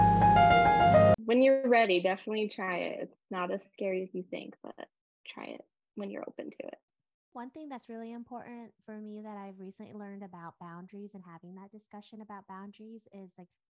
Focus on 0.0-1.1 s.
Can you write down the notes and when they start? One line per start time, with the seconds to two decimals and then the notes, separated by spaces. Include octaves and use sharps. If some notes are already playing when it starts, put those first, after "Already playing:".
Already playing: G#1 G#2 F3 G#5
0.22 G#5
0.36 F5
0.50 F5
0.65 G#5
0.80 G#1 G#2 F3 G#3 C4 F5
0.94 D#5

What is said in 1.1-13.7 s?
When you're ready definitely try it. It's not as scary as you think but try it when you're open to it one thing that's really important for me that I've recently learned about boundaries and having that discussion about boundaries is like